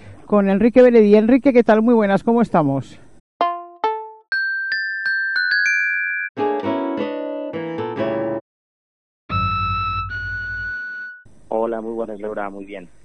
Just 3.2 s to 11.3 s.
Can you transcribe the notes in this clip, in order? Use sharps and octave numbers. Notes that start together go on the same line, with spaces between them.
F4
A4
G6
A6
G6
F#6
G#6
D7
A3 A#3 D4 G#4 C#5
B3 C#4 E4 F#4 A#4
D4 B4 C#5 D#5
E3 A#3
A#2 B3 A4
D2 A#2 C#3 G3 E4 C#5
G#1 F#2 E6
F#6